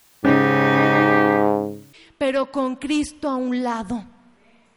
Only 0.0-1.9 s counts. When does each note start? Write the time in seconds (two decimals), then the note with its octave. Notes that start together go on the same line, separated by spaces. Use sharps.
0.25 G#2 C#3 C#4 D#4 G4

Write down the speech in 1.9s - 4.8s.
pero con Cristo a un lado.